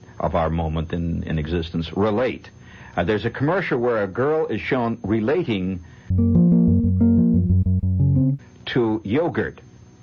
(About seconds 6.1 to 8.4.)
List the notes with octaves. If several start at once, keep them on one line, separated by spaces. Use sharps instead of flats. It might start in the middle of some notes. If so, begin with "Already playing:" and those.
Already playing: F#2
A#3
F3
A#3
F#2
F#2
A#3
F3
F#2
F#2
F#2
F#2
C#3
C4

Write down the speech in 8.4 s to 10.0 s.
to yogurt.